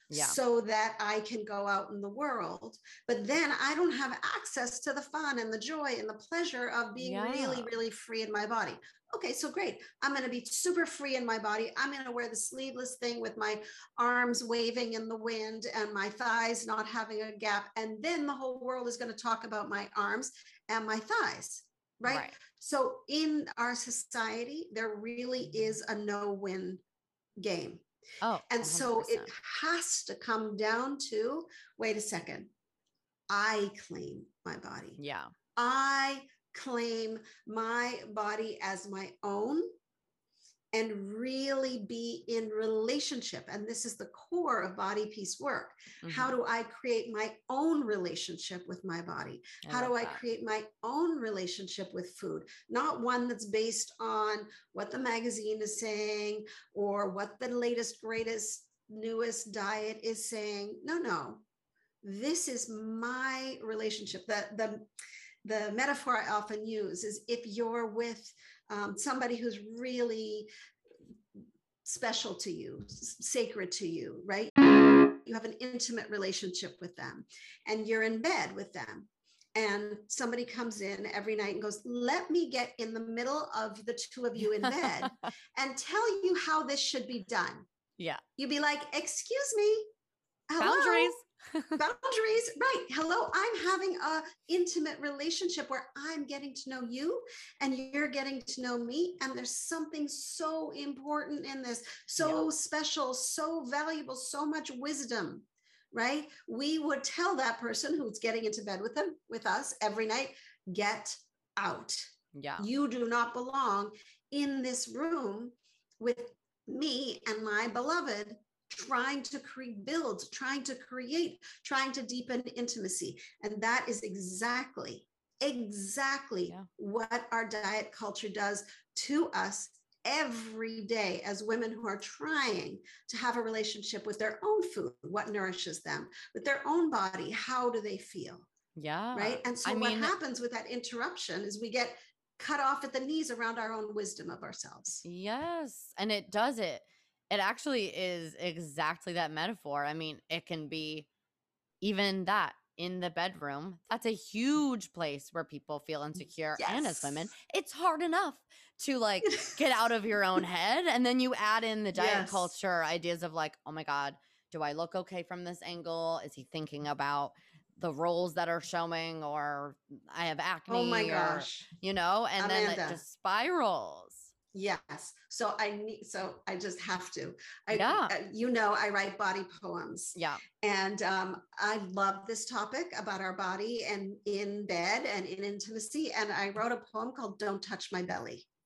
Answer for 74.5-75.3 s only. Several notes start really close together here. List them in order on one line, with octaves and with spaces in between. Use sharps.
C#4 F4 G#4